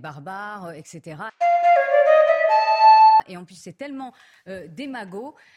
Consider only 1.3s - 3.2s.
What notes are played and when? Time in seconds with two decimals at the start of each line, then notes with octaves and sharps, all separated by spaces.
1.41 F5
1.63 F5
1.76 C#5
1.91 D5
2.06 D#5
2.27 E5
2.48 A5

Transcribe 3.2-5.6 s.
Et en plus, c'est tellement démago